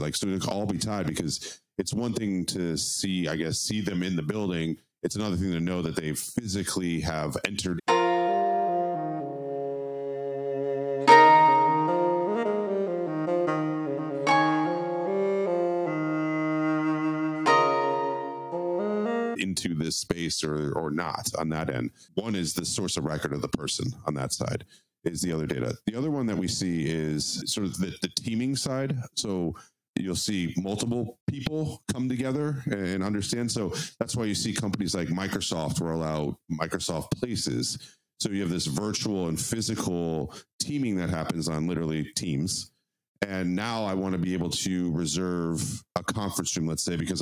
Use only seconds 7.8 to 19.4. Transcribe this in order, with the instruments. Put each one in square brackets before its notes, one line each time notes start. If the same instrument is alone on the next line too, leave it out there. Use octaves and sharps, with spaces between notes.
[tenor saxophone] F3 [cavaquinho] F4 A#4 F5
[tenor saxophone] G3
F3
D#3
C#3
[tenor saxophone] C#3 [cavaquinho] D#4 A#4 D#5 A#5
[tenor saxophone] D#3
C#3
D#3
F3
G#3
A#3
G#3
G3
F3
D#3
F3
D#3
C#3
D#3
C#3
[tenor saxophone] D#3 [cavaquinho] C#5 G#5 C#6
[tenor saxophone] F3
G3
F3
D#3
[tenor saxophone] C#3 [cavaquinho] F4 A#4 D#5 A#5
[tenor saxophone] F3
G#3
A#3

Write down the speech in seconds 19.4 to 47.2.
into this space or or not on that end. One is the source of record of the person on that side is the other data. The other one that we see is sort of the, the teaming side. So you'll see multiple people come together and understand. So that's why you see companies like Microsoft roll out Microsoft Places. So you have this virtual and physical teaming that happens on literally Teams and now I want to be able to reserve a conference room, let's say, because